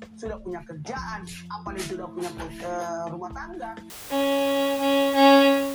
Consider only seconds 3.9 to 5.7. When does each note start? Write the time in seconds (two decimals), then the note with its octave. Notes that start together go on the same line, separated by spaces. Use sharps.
4.10 C#4
4.80 C#4
5.15 C#4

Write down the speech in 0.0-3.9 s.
sudah punya kerjaan apalagi sudah punya eh, rumah tangga